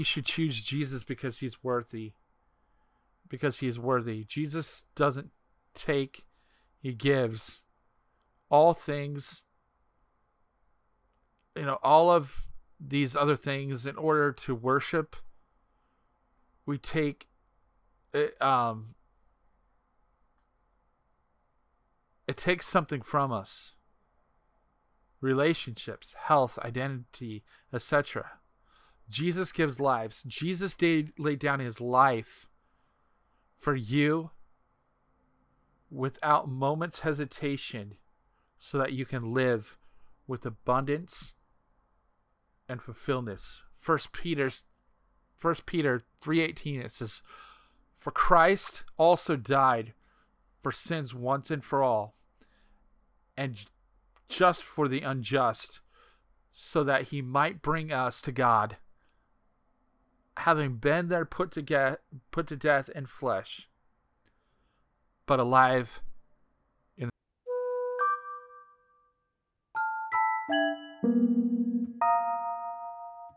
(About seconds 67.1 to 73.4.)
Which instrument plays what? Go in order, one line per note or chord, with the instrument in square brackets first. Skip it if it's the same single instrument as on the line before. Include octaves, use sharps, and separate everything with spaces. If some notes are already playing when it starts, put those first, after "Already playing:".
[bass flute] B4
[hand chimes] D6 G6
[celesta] A5 F6
A5 B5 E6 B6
D4 E5 G5 G#6 F#7
[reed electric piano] G3 A#3 B3
F5 A#5 D#6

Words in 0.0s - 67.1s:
should choose jesus because he's worthy because he's worthy. Jesus doesn't take, he gives all things, you know, all of these other things in order to worship. We take it, um, it takes something from us relationships, health, identity, etc. Jesus gives lives. Jesus did, laid down his life for you without moment's hesitation so that you can live with abundance and fulfillment. First Peter First Peter 3:18 it says for Christ also died for sins once and for all and just for the unjust, so that he might bring us to God, having been there put to, get, put to death in flesh, but alive in